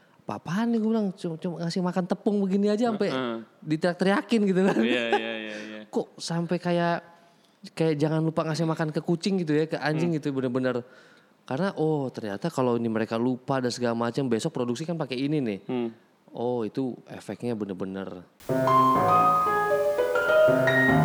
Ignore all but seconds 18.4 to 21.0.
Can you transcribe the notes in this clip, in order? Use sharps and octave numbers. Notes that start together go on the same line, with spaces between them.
C3
C6
A1
D#6
G#4
D5
B4
F6
D#5
C3
A#6
D#2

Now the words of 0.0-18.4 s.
apaan nih gue bilang cuma, cuma ngasih makan tepung begini aja sampai diteriak-teriakin gitu kan. Iya iya iya iya. Kok sampai kayak kayak jangan lupa ngasih makan ke kucing gitu ya, ke anjing Hmm. gitu bener-bener. Karena oh ternyata kalau ini mereka lupa dan segala macam besok produksi kan pakai ini nih. Hmm. Oh itu efeknya bener-bener.